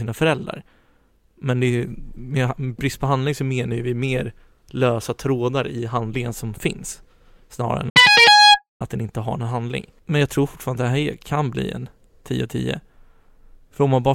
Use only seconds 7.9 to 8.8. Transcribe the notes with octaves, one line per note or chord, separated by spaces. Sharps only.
B4
G#5
A#4
G#5